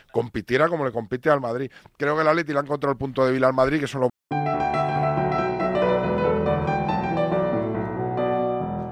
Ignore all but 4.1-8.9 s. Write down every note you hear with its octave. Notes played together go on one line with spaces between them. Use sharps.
D3 G5
E5
D2
G5
D2 E5
G5
D2
E5
B1 G5
E5
B1 G5
B1 E5
D5
B1 B4
D5
E1 B4
B4
E1 A4
D2 D5
E1 G5
B1 A5
G5
E3
D5
B1 D5
A2
B1
B2
B2 D5
B2
E1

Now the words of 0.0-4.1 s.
compitiera como le compite al Madrid. Creo que el Atleti le ha encontrado el punto débil al Madrid, que son los